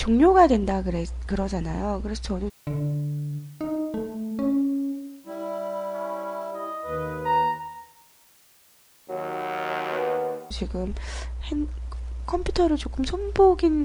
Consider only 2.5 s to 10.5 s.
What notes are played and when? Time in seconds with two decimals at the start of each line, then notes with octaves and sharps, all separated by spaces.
2.67 D3
3.61 D#4
3.94 A3
4.39 C#4
5.26 G3 E4
5.94 C#4
6.54 D#5
6.84 D#2 B4
7.25 A#5
9.09 D#2 F#3
9.91 B3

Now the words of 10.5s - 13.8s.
지금 핸, 컴퓨터를 조금 손보긴